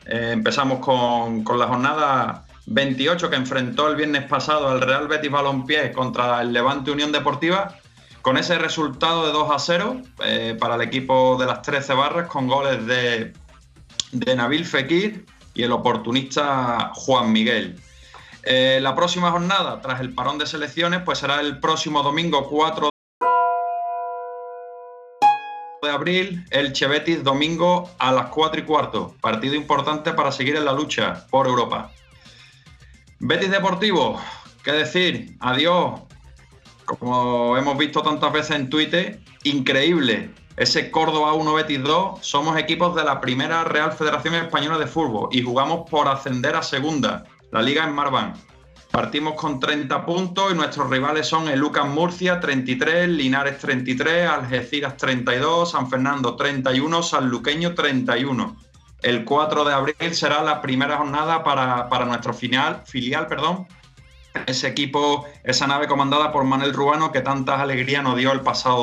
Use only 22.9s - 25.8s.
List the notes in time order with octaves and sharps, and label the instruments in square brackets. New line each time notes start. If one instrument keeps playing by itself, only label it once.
[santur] B4 F5
[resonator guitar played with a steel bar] G#5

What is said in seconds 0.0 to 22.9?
Eh, empezamos con, la jornada 28 que enfrentó el viernes pasado al Real Betis Balompié contra el Levante Unión Deportiva, con ese resultado de 2 a 0 eh, para el equipo de las 13 barras, con goles de, de Nabil Fekir y el oportunista Juan Miguel. Eh, la próxima jornada, tras el parón de selecciones, pues será el próximo domingo 4